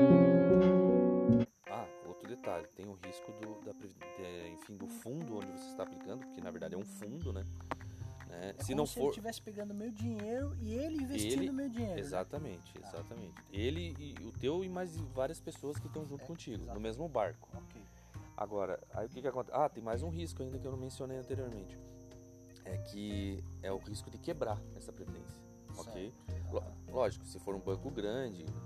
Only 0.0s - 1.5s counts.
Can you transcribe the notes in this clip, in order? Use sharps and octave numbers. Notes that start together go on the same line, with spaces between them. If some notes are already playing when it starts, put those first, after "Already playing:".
Already playing: C3 C#4
F3
F#3
B3
A#2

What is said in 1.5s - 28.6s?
Ah, outro detalhe, tem o risco do, da, de, enfim, do fundo onde você está aplicando, porque na verdade é um fundo, né? Né? É se não se for... ele estivesse pegando meu dinheiro e ele investindo ele... meu dinheiro. Exatamente, né? exatamente. Ah, ele e o teu e mais várias pessoas que estão junto é, contigo, exatamente. no mesmo barco. Ok. Agora, aí o que, que acontece? Ah, tem mais um risco ainda que eu não mencionei anteriormente. É que é o risco de quebrar essa previdência. Ok? Lógico, se for um banco grande,